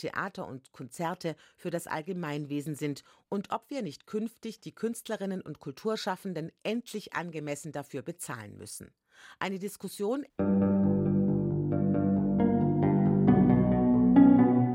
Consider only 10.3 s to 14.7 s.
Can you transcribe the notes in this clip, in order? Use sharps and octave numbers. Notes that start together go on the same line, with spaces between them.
G2
G2
G1
G2
G1
G1
G2
G2
G1
G1 A#3
G1
G2
G1
B1 B3
B2
B2
B1
B2 C#4
B2 B3